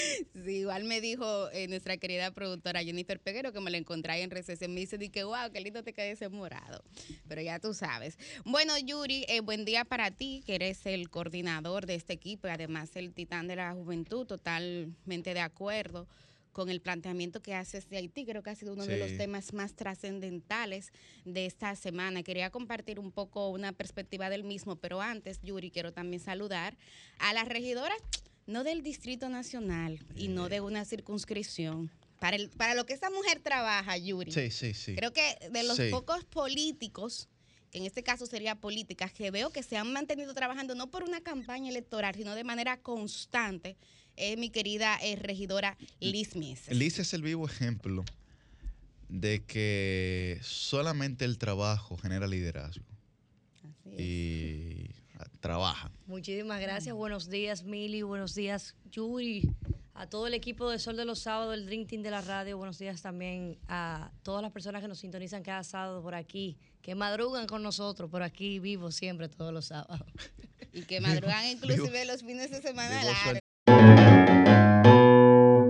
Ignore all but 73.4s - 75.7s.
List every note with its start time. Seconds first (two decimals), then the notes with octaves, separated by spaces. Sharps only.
73.67 B2
73.78 A2
73.87 F#2
73.97 G#2
74.07 F#2
74.27 F#2
74.46 G#2
74.84 B2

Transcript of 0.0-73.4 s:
Sí, igual me dijo eh, nuestra querida productora Jennifer Peguero que me la encontré ahí en recesión. Me dice, que wow, qué lindo te queda ese morado. Pero ya tú sabes. Bueno, Yuri, eh, buen día para ti, que eres el coordinador de este equipo y además el titán de la juventud, totalmente de acuerdo con el planteamiento que haces de Haití. Creo que ha sido uno de los temas más trascendentales de esta semana. Quería compartir un poco una perspectiva del mismo, pero antes, Yuri, quiero también saludar a la regidora no del Distrito Nacional y no de una circunscripción. Para, el, para lo que esa mujer trabaja, Yuri. Sí, sí, sí. Creo que de los pocos políticos, en este caso sería políticas, que veo que se han mantenido trabajando no por una campaña electoral, sino de manera constante, es mi querida eh, regidora Liz Mies. Liz es el vivo ejemplo de que solamente el trabajo genera liderazgo. Así es. Y trabaja. Muchísimas gracias. Buenos días, Mili. Buenos días, Yuri. A todo el equipo de Sol de los Sábados, el Dream Team de la radio. Buenos días también a todas las personas que nos sintonizan cada sábado por aquí, que madrugan con nosotros por aquí vivo siempre todos los sábados. Y que madrugan inclusive los fines de semana largos.